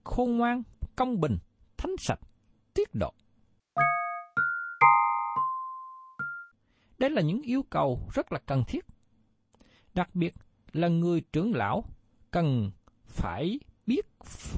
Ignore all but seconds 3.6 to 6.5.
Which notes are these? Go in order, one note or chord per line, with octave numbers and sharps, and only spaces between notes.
F5 D#6 G#6 C#7
F6 F#6
G#5 A#5 C6 D#6 C7 D7
C6
F6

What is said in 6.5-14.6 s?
Đây là những yêu cầu rất là cần thiết. Đặc biệt là người trưởng lão, cần phải biết